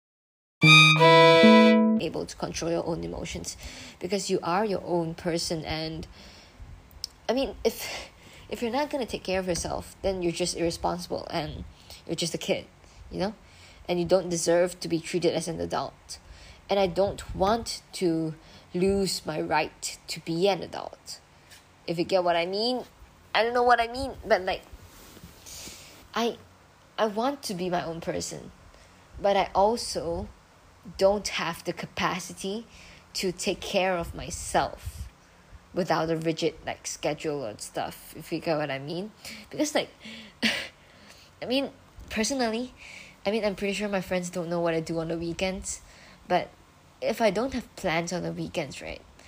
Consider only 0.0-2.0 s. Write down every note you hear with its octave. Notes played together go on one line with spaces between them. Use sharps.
D#3 D6 D#6
E4 B4
A3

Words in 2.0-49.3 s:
able to control your own emotions because you are your own person and I mean if if you're not to take care of yourself, then you're just irresponsible and you're just a kid, you know? And you don't deserve to be treated as an adult. And I don't want to lose my right to be an adult. If you get what I mean, I don't know what I mean, but like I I want to be my own person, but I also don't have the capacity to take care of myself without a rigid like schedule and stuff if you get what i mean. Because like i mean personally i mean i'm pretty sure my friends don't know what i do on the weekends. But if i don't have plans on the weekends right